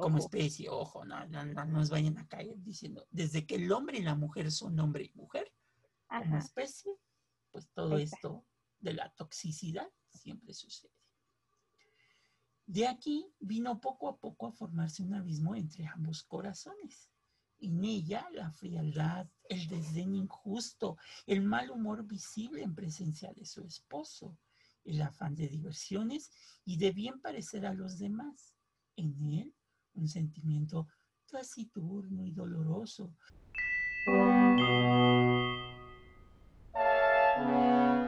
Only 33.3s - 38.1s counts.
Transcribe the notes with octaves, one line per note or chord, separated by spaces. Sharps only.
B6 E7
G3 B3 C#6
B2 D#6 C7 G7
A#3 G#4 C#5 E5 F5 A5
C#3 B3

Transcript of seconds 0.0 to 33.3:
como especie, ojo, no, no, no nos vayan a caer diciendo, desde que el hombre y la mujer son hombre y mujer, como especie, pues todo esto de la toxicidad siempre sucede. De aquí vino poco a poco a formarse un abismo entre ambos corazones. En ella la frialdad, el desdén injusto, el mal humor visible en presencia de su esposo, el afán de diversiones y de bien parecer a los demás. En él un sentimiento taciturno y doloroso,